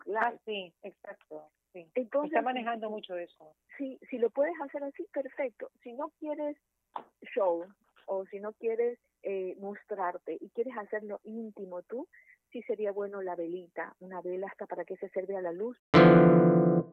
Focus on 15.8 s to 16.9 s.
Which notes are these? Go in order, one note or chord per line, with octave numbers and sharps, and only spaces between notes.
D3 E3 F3 B3